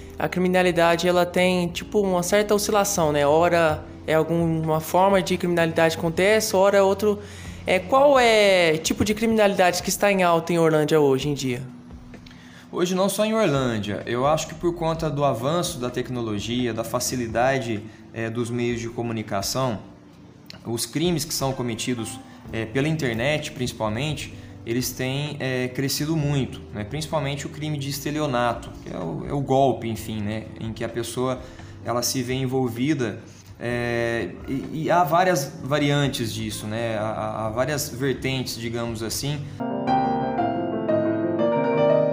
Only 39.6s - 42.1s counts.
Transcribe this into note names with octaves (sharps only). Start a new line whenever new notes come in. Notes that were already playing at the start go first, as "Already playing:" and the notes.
Already playing: C3 A#3 F5
G3
C2 G5
A#3
C3
A2 F5
F3
A3
A2 D#5
A2
F3
A#3 D5
A#4
C3
A#4
D#3
D5
D#5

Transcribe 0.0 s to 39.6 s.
a criminalidade ela tem tipo uma certa oscilação, né? Ora é alguma forma de criminalidade acontece, ora outro. É, qual é tipo de criminalidade que está em alta em Orlândia hoje em dia? Hoje não só em Orlândia, eu acho que por conta do avanço da tecnologia, da facilidade é, dos meios de comunicação, os crimes que são cometidos é, pela internet principalmente, eles têm é, crescido muito, né? principalmente o crime de estelionato, que é o, é o, golpe, enfim, né? em que a pessoa ela se vê envolvida é, e, e, há várias variantes disso, né? há, há várias vertentes, digamos assim,